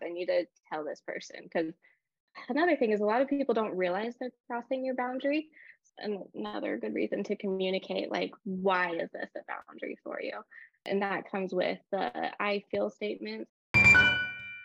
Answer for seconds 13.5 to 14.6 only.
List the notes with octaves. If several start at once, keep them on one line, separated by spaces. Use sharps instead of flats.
D7
D7
F#6